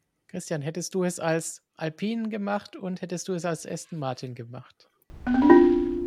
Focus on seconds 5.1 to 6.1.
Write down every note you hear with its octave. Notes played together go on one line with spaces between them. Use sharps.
B3
C4
D4
C4 E4 F4